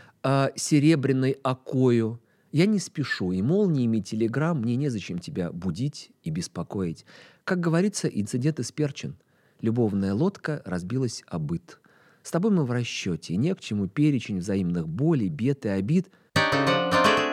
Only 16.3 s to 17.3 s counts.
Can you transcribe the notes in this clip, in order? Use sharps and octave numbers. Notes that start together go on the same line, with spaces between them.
D4 D#4 G4 C#5 D5
C#3 D#4 A4
F3 D4 F#5
C4 D4 D#4 F4
A3 F#4 G#4 D5 E5
G#4